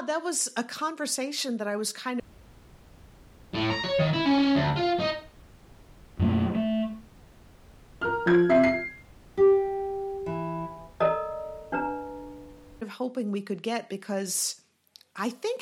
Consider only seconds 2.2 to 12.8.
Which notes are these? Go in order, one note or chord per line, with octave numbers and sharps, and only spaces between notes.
A2
A#5
C#5
D#3
E4
C#4
C#4
D2
F4
D#4
F#2 B2 A3 A#3
A3
A#4 F6
F3 G#6
C3 E5 C7
C7
G4
E3
A4 A#4 D5 D#5 A#5
D4 B4 A#5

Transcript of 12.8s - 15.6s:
of hoping we could get because I think